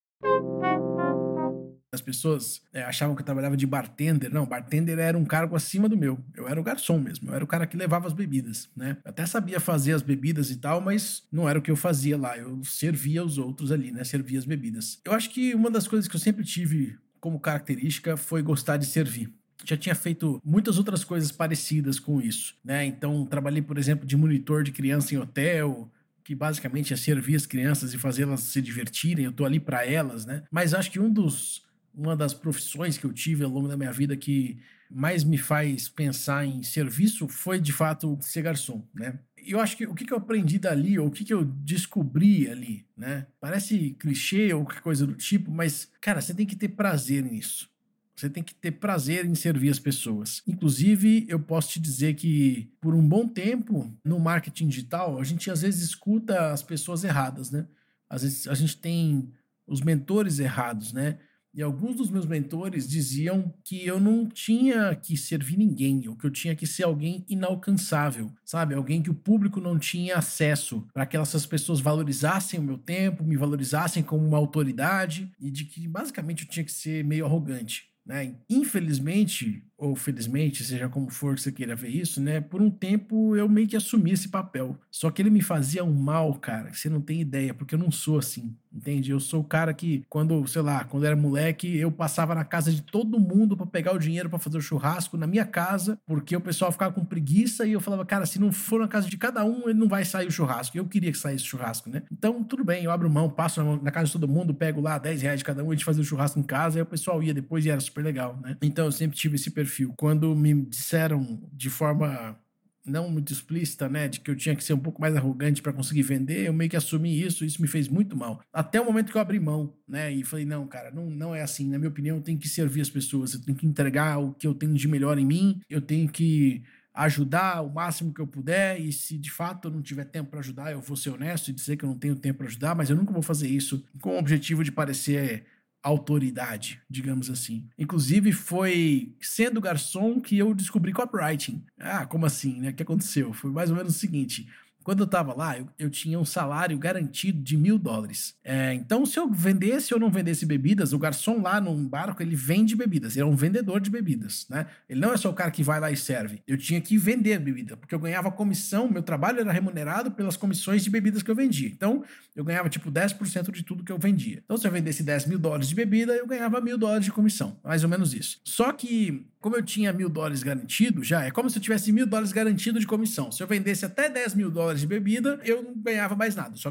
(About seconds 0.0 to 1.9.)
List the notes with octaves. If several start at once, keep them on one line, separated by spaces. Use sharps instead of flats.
C2 C3 F3 G#4 C5
D#4 F#4
C#4 F4
C4 D#4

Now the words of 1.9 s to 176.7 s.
as pessoas é, achavam que eu trabalhava de bartender. Não, bartender era um cargo acima do meu. Eu era o garçom mesmo, eu era o cara que levava as bebidas, né? Eu até sabia fazer as bebidas e tal, mas não era o que eu fazia lá. Eu servia os outros ali, né? Servia as bebidas. Eu acho que uma das coisas que eu sempre tive como característica foi gostar de servir já tinha feito muitas outras coisas parecidas com isso, né? Então, trabalhei, por exemplo, de monitor de criança em hotel, que basicamente é servir as crianças e fazê-las se divertirem, eu tô ali para elas, né? Mas acho que um dos uma das profissões que eu tive ao longo da minha vida que mais me faz pensar em serviço foi de fato ser garçom, né? Eu acho que o que, eu aprendi dali, ou o que, eu descobri ali, né? Parece clichê ou coisa do tipo, mas, cara, você tem que ter prazer nisso. Você tem que ter prazer em servir as pessoas. Inclusive, eu posso te dizer que por um bom tempo no marketing digital, a gente às vezes escuta as pessoas erradas, né? Às vezes a gente tem os mentores errados, né? E alguns dos meus mentores diziam que eu não tinha que servir ninguém, ou que eu tinha que ser alguém inalcançável, sabe? Alguém que o público não tinha acesso, para que essas pessoas valorizassem o meu tempo, me valorizassem como uma autoridade, e de que basicamente eu tinha que ser meio arrogante. Né? Infelizmente, ou felizmente, seja como for que você queira ver isso, né? Por um tempo eu meio que assumi esse papel. Só que ele me fazia um mal, cara, que você não tem ideia, porque eu não sou assim. Entende? Eu sou o cara que, quando, sei lá, quando era moleque, eu passava na casa de todo mundo para pegar o dinheiro para fazer o churrasco na minha casa, porque o pessoal ficava com preguiça e eu falava, cara, se não for na casa de cada um, ele não vai sair o churrasco. Eu queria que saísse o churrasco, né? Então, tudo bem, eu abro mão, passo na casa de todo mundo, pego lá 10 reais de cada um, a gente fazia o churrasco em casa, aí o pessoal ia depois e era super legal, né? Então, eu sempre tive esse perfil. Quando me disseram de forma não muito explícita, né, de que eu tinha que ser um pouco mais arrogante para conseguir vender, eu meio que assumi isso, isso me fez muito mal. Até o momento que eu abri mão, né, e falei, não, cara, não, não é assim, na minha opinião, eu tenho que servir as pessoas, eu tenho que entregar o que eu tenho de melhor em mim, eu tenho que ajudar o máximo que eu puder e se de fato eu não tiver tempo para ajudar, eu vou ser honesto e dizer que eu não tenho tempo para ajudar, mas eu nunca vou fazer isso com o objetivo de parecer autoridade, digamos assim. Inclusive, foi sendo garçom que eu descobri copywriting. Ah, como assim, né? O que aconteceu? Foi mais ou menos o seguinte. Quando eu estava lá, eu, eu, tinha um salário garantido de mil dólares. É, então, se eu vendesse ou não vendesse bebidas, o garçom lá num barco, ele vende bebidas. Ele é um vendedor de bebidas, né? Ele não é só o cara que vai lá e serve. Eu tinha que vender bebida, porque eu ganhava comissão, meu trabalho era remunerado pelas comissões de bebidas que eu vendia. Então, eu ganhava tipo 10% de tudo que eu vendia. Então, se eu vendesse 10 mil dólares de bebida, eu ganhava mil dólares de comissão. Mais ou menos isso. Só que como eu tinha mil dólares garantido, já é como se eu tivesse mil dólares garantido de comissão. Se eu vendesse até 10 mil dólares de bebida, eu não ganhava mais nada, só